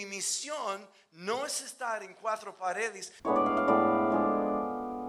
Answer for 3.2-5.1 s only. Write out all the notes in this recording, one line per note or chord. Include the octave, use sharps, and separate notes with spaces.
A2 G#3 B3 D4 C#5
D5
F5
F5
A2 G#3 B3 D4 D5
F3 G#3 D4